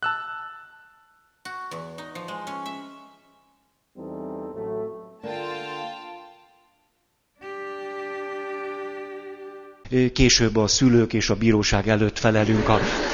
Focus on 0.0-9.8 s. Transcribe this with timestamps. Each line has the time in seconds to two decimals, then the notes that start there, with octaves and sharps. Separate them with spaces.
0.03 A5 E6 F#6
1.45 F#4
1.71 E2
1.98 D#4
2.15 F3
2.28 G#3
2.47 C#4
2.66 E5
3.97 E2 E3 G3 C4 D#4 A4
4.54 A1 A2 F#3 A3
5.23 D3 A#3 F4 G5 A5
7.39 D4 G4